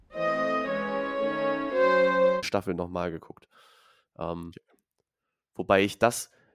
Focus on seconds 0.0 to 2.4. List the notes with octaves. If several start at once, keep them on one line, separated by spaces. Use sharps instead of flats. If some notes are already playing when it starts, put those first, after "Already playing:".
E3 A3 C4 D#5
E3 G#3 C#4 C#5
D#3 A3 C#4
F#3 C#4 C5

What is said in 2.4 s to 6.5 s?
Staffeln nochmal geguckt. Ähm, wobei ich das